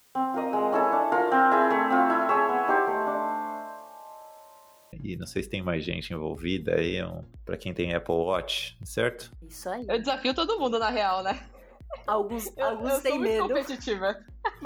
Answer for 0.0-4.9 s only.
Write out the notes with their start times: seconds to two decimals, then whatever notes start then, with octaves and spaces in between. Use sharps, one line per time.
0.15 C4
0.34 F4 A#4 D#5
0.53 G#3
0.72 C#4 E4 A4
0.92 D4
1.12 F4 A#4
1.32 C4
1.51 E4 G#4
1.70 A3
1.90 C4 F4
2.10 E4
2.29 G#4 C#5 E5
2.49 B3
2.68 D#4 G4 C5
2.87 A3
3.07 D4